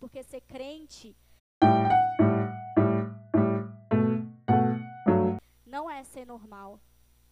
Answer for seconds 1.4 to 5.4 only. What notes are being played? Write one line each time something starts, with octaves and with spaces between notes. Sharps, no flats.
A2 G3 G5
G5
F#5
A2 G3
A2 G3
A2 G3
B2 A3
B2 A3 F#5
G2 F#3 A3